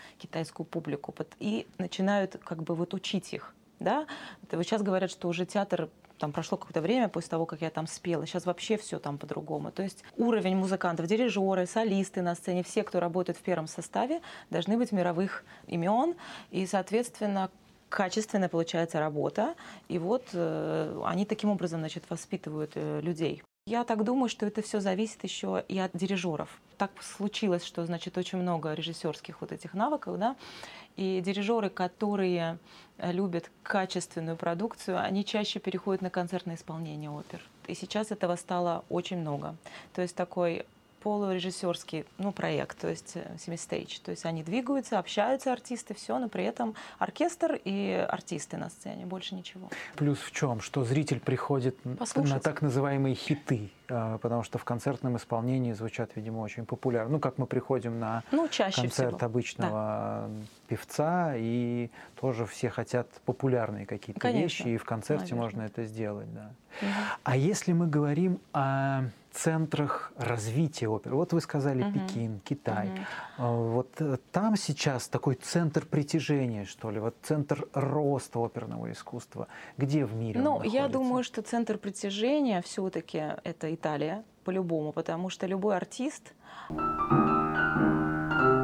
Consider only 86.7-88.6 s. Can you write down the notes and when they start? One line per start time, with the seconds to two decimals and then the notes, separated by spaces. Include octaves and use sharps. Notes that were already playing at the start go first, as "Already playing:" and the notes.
Already playing: D#2 D#3
86.78 E6
86.99 D6
87.10 D#2 D#3 D#6
87.27 E6
87.55 F#6
87.58 F6
87.75 D#2 D#3
88.31 F6
88.39 C3 E6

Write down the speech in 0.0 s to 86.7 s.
китайскую публику и начинают как бы вот учить их. Да? Вот сейчас говорят, что уже театр там прошло какое-то время после того, как я там спела. Сейчас вообще все там по-другому. То есть уровень музыкантов, дирижеры, солисты на сцене, все, кто работает в первом составе, должны быть мировых имен. И, соответственно, качественная получается работа. И вот э, они таким образом значит, воспитывают э, людей. Я так думаю, что это все зависит еще и от дирижеров. Так случилось, что, значит, очень много режиссерских вот этих навыков, да, и дирижеры, которые любят качественную продукцию, они чаще переходят на концертное исполнение опер. И сейчас этого стало очень много. То есть такой полурежиссерский ну, проект, то есть э, семистейдж. То есть они двигаются, общаются артисты, все, но при этом оркестр и артисты на сцене, больше ничего. Плюс в чем? Что зритель приходит Послушать. на так называемые хиты, а, потому что в концертном исполнении звучат, видимо, очень популярно. Ну, как мы приходим на ну, чаще концерт всего. обычного да. певца, и тоже все хотят популярные какие-то вещи, и в концерте Наверное. можно это сделать. Да. Угу. А если мы говорим о центрах развития оперы. Вот вы сказали угу. Пекин, Китай. Угу. Вот э, там сейчас такой центр притяжения, что ли, вот центр роста оперного искусства. Где в мире? Ну, я думаю, что центр притяжения все-таки это Италия по-любому, потому что любой артист,